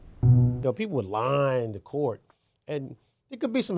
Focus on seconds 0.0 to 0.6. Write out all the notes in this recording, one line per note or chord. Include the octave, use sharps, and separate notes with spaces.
B2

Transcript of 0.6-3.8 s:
know people would line the court, and there could be some